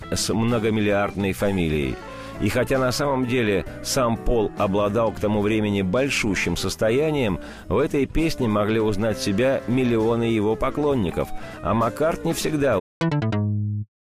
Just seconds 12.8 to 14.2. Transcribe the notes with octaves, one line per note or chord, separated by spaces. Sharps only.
E3
D3
A2
G#2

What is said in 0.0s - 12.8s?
с многомиллиардной фамилией– и хотя на самом деле сам Пол обладал к тому времени большущим состоянием, в этой песне могли узнать себя миллионы его поклонников, а Маккартни всегда